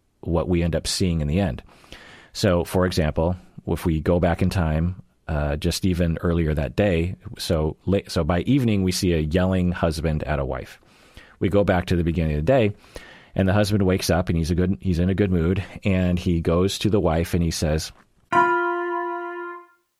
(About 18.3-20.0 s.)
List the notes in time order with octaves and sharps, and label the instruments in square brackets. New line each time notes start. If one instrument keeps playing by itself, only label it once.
[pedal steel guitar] F4 [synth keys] B5